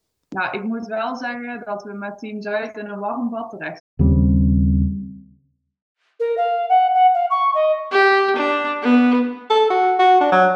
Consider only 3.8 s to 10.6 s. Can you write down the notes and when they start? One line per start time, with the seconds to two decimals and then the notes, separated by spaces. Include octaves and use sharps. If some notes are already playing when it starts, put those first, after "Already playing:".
3.99 D#2 C#3 G3 C4
6.20 A#4
6.37 F5
6.69 F#5
6.94 F#5
7.14 F5
7.30 C#6
7.54 D#5
7.91 G4
8.36 D4
8.82 B3
9.50 A4
9.70 F#4
9.99 F#4
10.21 D4
10.32 F#3